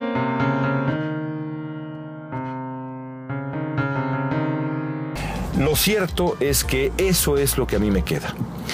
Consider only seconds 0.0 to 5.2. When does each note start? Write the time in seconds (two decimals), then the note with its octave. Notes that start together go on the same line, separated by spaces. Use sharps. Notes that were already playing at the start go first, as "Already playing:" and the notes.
Already playing: A#3 C4 C#4
0.15 C3
0.40 C#3
0.64 C#3
0.88 D#3
2.32 C3
3.29 C#3
3.53 D#3
3.77 C#3
3.95 C3
4.13 C#3
4.31 D#3